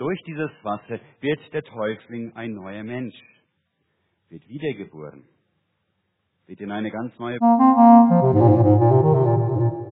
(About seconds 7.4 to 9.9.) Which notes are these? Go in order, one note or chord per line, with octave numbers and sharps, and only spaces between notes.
A#3
C4
A#3
F3
C3
G#2
A#2
G#2
A#2
G#2
A#2
C3
D#3
C3
A#2
A#2
C3
G#2
A#2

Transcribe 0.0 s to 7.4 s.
durch dieses Wasser wird der Täufling ein neuer Mensch, wird wiedergeboren, wird in eine ganz neue